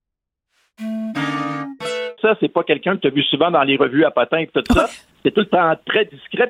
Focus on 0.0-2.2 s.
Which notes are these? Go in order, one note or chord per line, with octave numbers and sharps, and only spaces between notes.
A3
D3 A#3 C#4 D#4
A3 B4 E5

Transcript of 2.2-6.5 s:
Ça, c'est pas quelqu'un que tu as vu souvent dans les revues à potins et tout ça. C'est tout le temps très discret.